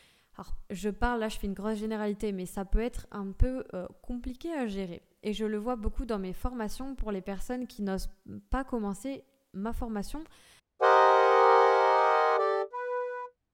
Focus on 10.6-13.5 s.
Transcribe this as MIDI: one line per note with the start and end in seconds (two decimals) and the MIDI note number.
10.82 12.36 67
10.82 12.36 70
10.82 12.36 72
10.82 12.36 75
10.82 12.36 78
10.82 12.36 80
12.38 12.62 67
12.38 12.62 69
12.38 12.62 74
12.73 13.25 71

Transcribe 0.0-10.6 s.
Alors, je parle, là je fais une grosse généralité, mais ça peut être un peu euh, compliqué à gérer. Et je le vois beaucoup dans mes formations pour les personnes qui n'osent pas commencer ma formation